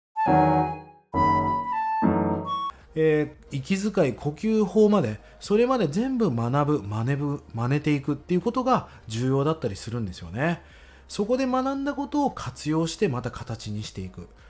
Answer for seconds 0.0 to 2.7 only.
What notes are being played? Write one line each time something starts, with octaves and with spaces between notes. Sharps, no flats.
A5
E2 D#3 F#3 G#5
F#1 F#2 D#3 B5
B5
B5
A5
F#2 E3 A3 D#4
C#6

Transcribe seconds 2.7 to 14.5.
えー、息遣い呼吸法までそれまで全部学ぶ真似ぶ真似ていくっていうことが重要だったりするんですよね。そこで学んだことを活用してまた形にしていく。